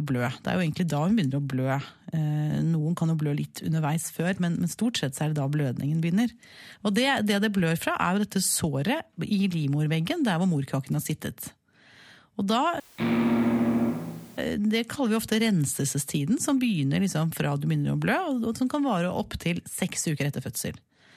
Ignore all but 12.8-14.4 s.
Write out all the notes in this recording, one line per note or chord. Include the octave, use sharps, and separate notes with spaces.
E2 A#2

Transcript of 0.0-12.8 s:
blø. Det er jo egentlig da hun begynner å blø. Eh, noen kan jo blø litt underveis før, men, stort sett så er det da blødningen begynner. Og det det, det blør fra, er jo dette såret i livmorveggen der hvor morkaken har sittet. Og da,